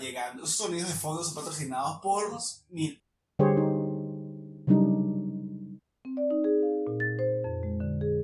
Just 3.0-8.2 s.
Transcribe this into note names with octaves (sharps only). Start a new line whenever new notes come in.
D3 G3 G4 G#4 C5 C#5
D#4
C#3 F#3 G3 D4 D#4
C4
D5
D#4
G#4
F5
A#2
A6
C5
F2
G#3
D3
G#4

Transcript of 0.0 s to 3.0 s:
llegando, esos sonidos de fondo son patrocinados por mi